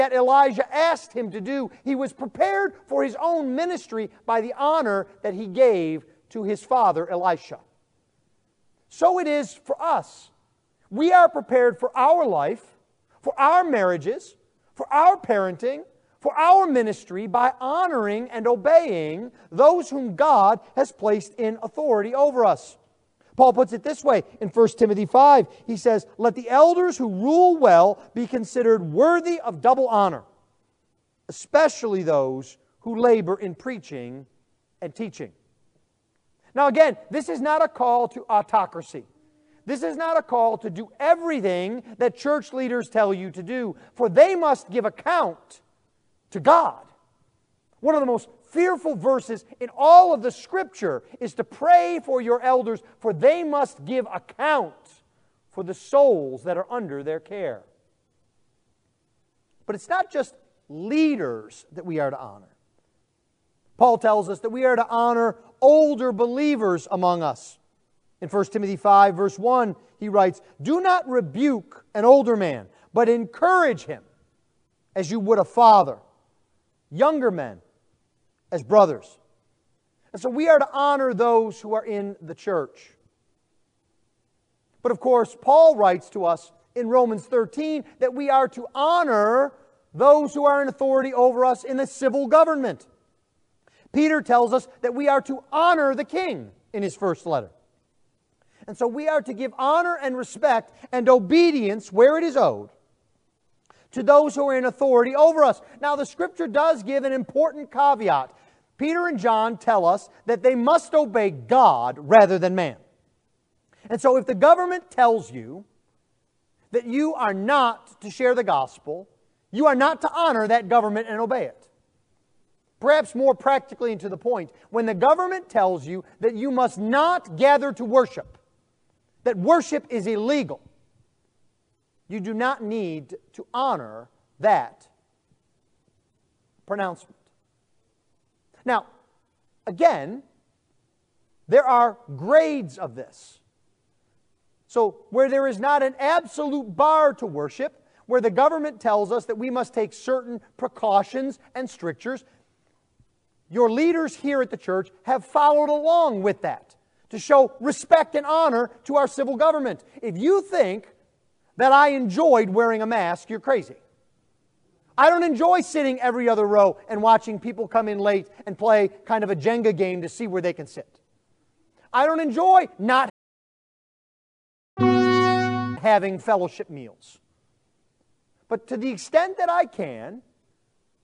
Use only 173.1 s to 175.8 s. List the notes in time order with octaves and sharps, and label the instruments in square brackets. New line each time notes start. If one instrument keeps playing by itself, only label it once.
[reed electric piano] A2 B3 C#6 [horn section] F#4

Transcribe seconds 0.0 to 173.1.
that Elijah asked him to do. He was prepared for his own ministry by the honor that he gave to his father, Elisha. So it is for us. We are prepared for our life, for our marriages, for our parenting, for our ministry by honoring and obeying those whom God has placed in authority over us. Paul puts it this way in 1 Timothy 5. He says, Let the elders who rule well be considered worthy of double honor, especially those who labor in preaching and teaching. Now, again, this is not a call to autocracy. This is not a call to do everything that church leaders tell you to do, for they must give account to God. One of the most fearful verses in all of the scripture is to pray for your elders, for they must give account for the souls that are under their care. But it's not just leaders that we are to honor. Paul tells us that we are to honor older believers among us. In 1 Timothy 5, verse 1, he writes, Do not rebuke an older man, but encourage him as you would a father younger men as brothers. And so we are to honor those who are in the church. But of course, Paul writes to us in Romans 13 that we are to honor those who are in authority over us in the civil government. Peter tells us that we are to honor the king in his first letter. And so we are to give honor and respect and obedience where it is owed to those who are in authority over us. Now, the scripture does give an important caveat. Peter and John tell us that they must obey God rather than man. And so, if the government tells you that you are not to share the gospel, you are not to honor that government and obey it. Perhaps more practically and to the point, when the government tells you that you must not gather to worship, that worship is illegal, you do not need to honor that pronouncement. Now, again, there are grades of this. So, where there is not an absolute bar to worship, where the government tells us that we must take certain precautions and strictures, your leaders here at the church have followed along with that to show respect and honor to our civil government. If you think that I enjoyed wearing a mask, you're crazy. I don't enjoy sitting every other row and watching people come in late and play kind of a Jenga game to see where they can sit. I don't enjoy not